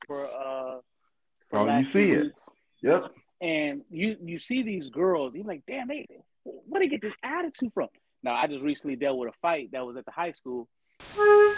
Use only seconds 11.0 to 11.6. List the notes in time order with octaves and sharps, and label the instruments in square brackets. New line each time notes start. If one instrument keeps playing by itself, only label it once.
[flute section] G#4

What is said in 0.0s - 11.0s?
for uh. For oh, you see it. Yep. And you you see these girls, you're like, damn, they where they get this attitude from? Now I just recently dealt with a fight that was at the high school,